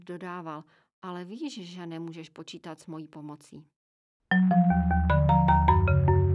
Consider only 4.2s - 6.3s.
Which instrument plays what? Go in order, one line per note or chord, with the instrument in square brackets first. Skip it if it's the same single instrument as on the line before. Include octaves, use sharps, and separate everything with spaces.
[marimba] F#3
F3
D#2
D#2
D3 B5
F3 A#5
D#2 A#5
F#2 B5
C#3
F#2